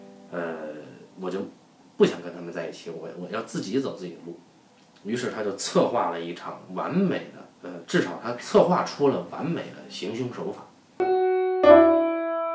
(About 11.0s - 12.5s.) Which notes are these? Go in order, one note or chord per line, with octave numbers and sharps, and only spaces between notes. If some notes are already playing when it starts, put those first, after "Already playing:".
Already playing: F#4
D4
E4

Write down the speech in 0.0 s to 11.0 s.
呃，我就不想跟他们在一起，我我要自己走自己的路。于是他就策划了一场完美的。呃，至少他策划出了完美的行凶手法，